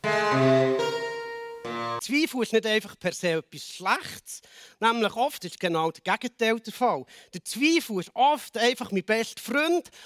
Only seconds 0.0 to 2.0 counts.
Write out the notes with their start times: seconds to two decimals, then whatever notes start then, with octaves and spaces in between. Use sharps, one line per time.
0.04 G#3 A3
0.31 C3
0.79 A#4
1.65 A#2